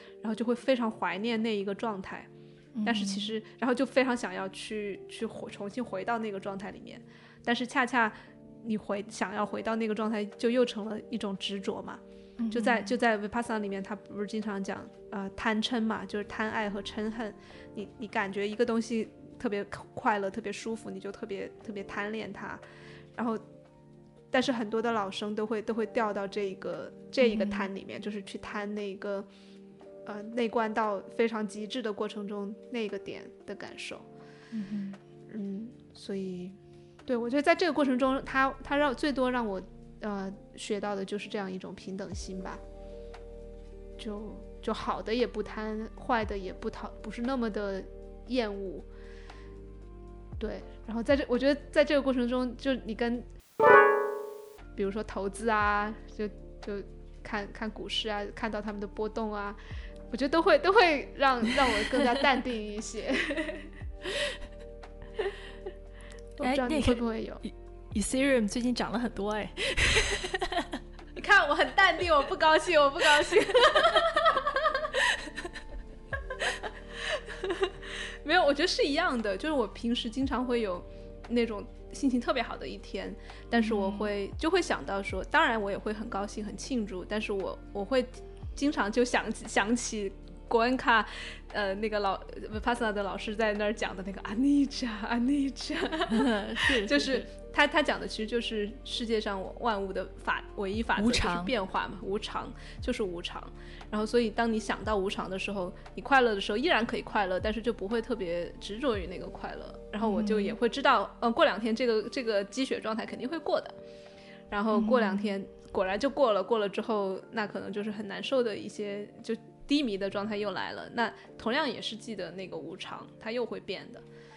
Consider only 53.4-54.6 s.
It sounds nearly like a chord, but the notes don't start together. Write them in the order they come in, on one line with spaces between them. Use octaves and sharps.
A4 D5 B4 G#4 C#5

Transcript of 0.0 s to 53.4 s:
然后就会非常怀念那一个状态。但是其实，然后就非常想要去去回重新回到那个状态里面，但是恰恰。你回想要回到那个状态，就又成了一种执着嘛？就在就在 vipassana 里面，他不是经常讲呃贪嗔嘛，就是贪爱和嗔恨。你你感觉一个东西特别快乐、特别舒服，你就特别特别贪恋它。然后，但是很多的老生都会都会掉到这一个这一个贪里面，就是去贪那个呃内观到非常极致的过程中那个点的感受。嗯嗯，所以。对，我觉得在这个过程中，他他让最多让我，呃，学到的就是这样一种平等心吧。就就好的也不贪，坏的也不讨，不是那么的厌恶。对，然后在这，我觉得在这个过程中，就你跟